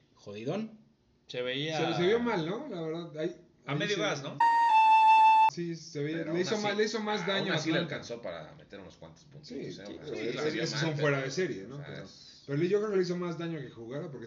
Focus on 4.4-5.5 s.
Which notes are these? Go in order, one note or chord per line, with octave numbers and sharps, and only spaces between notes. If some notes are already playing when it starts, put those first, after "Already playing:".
Already playing: A#5
A5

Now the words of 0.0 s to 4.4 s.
jodidón, Se veía. Se, se vio mal, ¿no? La verdad. Ahí, A ahí medio se- gas, ¿no?